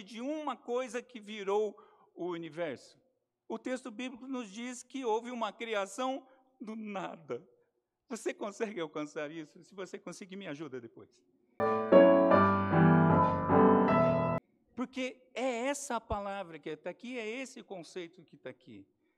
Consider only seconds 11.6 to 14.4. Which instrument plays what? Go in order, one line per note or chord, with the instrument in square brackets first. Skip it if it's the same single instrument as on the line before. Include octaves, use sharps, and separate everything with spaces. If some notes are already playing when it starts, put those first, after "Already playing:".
Already playing: [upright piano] A2 D5
F#3 C#4 E4 C#5
G2 D5
E3 G3 B3
F#1
F#2 D3 G3 B3
E1 E5